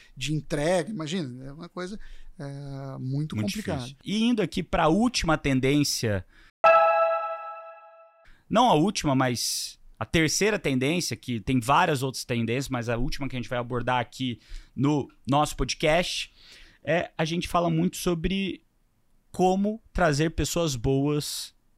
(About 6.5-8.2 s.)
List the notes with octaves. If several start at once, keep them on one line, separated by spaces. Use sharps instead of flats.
E5 G#5 E6